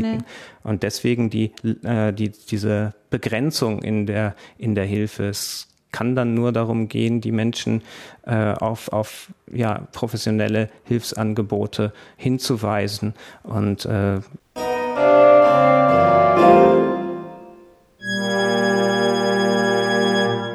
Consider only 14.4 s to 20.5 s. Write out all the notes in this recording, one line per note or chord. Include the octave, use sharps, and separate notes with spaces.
B3 D#4 A#4 D#5
C3 D4 D5 F5
C#3 A#3 C4
F#2 A#2 E3
E3 G3 A3 A#3 C4 D#4 F4
A#2 G3 G#6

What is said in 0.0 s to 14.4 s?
Nee, nee. Und deswegen die, äh, die, diese Begrenzung in der, in der Hilfe. Es kann dann nur darum gehen, die Menschen äh, auf, auf ja, professionelle Hilfsangebote hinzuweisen und äh,